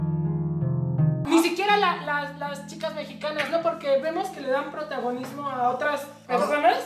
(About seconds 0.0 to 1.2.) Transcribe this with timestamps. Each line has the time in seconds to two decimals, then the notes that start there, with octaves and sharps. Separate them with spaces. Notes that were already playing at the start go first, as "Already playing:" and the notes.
Already playing: F2 D#3
0.25 G#3
0.61 C3
0.98 D#3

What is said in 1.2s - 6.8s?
Ni siquiera la- las- las chicas mexicanas, ¿no? Porque vemos que le dan protagonismo a otras personas